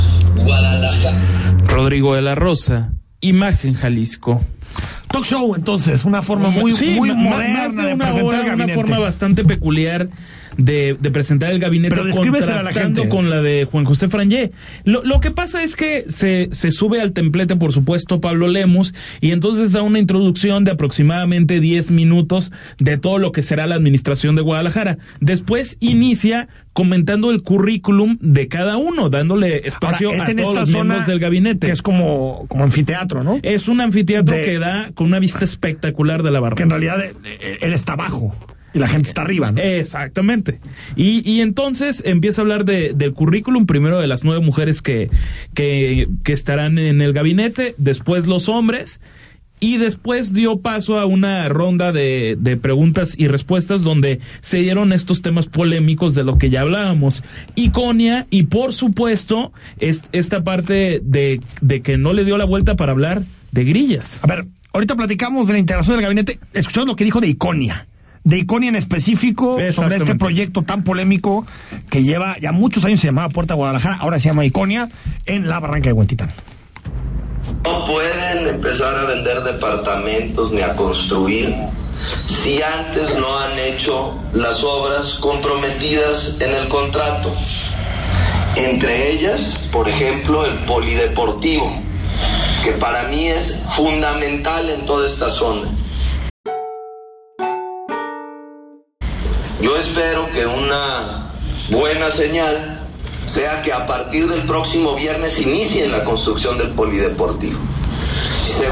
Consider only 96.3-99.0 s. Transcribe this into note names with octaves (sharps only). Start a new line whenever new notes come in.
A4 F#5
F#4 F#5 A5
D4 A4 A#4